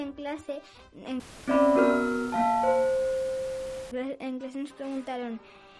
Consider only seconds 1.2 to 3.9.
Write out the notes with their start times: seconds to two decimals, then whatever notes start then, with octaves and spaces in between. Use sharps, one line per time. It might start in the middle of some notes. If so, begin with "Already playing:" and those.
1.48 C4 C#4 D5 E5 B5
1.75 B3 F#4 A#4 F6
2.32 A#3 F5 A5
2.63 C5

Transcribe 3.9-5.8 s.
cla- en clase nos preguntaron,